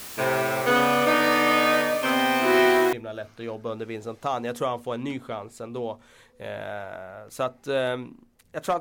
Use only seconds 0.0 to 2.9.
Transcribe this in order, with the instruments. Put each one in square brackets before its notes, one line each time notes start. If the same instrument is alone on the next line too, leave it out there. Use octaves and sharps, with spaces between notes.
[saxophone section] A2 C3
[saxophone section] C#3 B3 [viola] D5
[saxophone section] D3 B3 D#4
C3 B3 C4
[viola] E4 F#4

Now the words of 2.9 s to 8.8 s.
himla lätt att jobba under Vincent Tan. Jag tror han får en ny chans ändå. Eh, så att eh, jag tror att